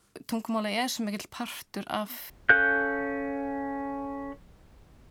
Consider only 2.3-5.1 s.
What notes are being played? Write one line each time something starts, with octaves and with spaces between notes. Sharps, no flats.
C#4 A4 F5 F#6 G6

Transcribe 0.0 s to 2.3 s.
tungumála er svo mikill partur af